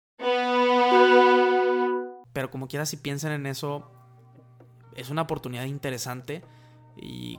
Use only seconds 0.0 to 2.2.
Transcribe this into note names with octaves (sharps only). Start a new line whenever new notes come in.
B3
F#4 B5 F#6